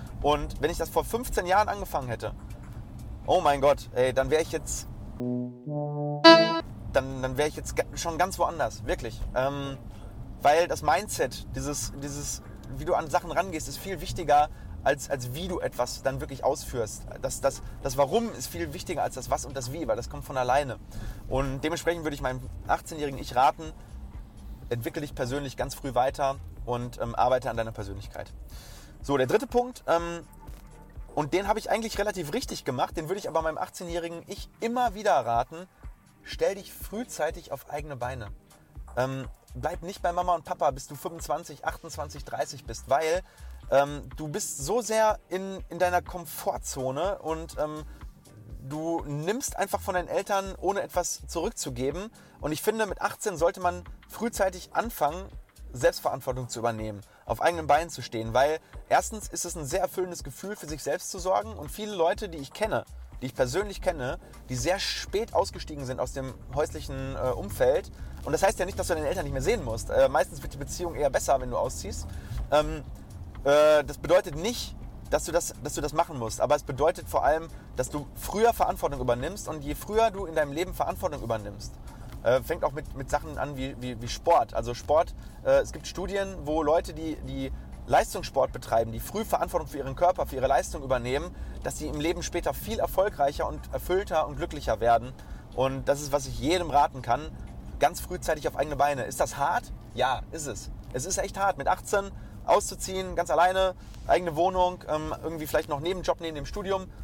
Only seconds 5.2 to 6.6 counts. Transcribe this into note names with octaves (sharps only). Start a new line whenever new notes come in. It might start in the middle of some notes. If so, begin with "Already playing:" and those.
Already playing: B2
D3
E3 A3 E4